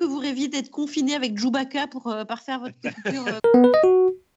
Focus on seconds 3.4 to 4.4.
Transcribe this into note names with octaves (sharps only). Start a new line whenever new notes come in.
A#4
B3
B4
D#5
F#4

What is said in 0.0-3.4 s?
vous rêviez d'être confiné avec Chewbacca pour euh, parfaire votre culture euh,